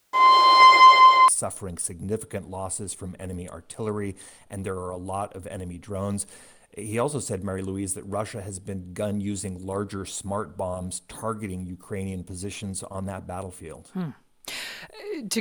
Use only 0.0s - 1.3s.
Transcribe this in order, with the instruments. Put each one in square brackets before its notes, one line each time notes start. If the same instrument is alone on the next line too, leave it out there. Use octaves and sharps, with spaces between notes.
[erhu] C6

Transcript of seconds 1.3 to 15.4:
suffering significant losses from enemy artillery, and there are a lot of enemy drones. He also said, Mary Louise, that Russia has begun using larger smart bombs targeting Ukrainian positions on that battlefield. Hmm. To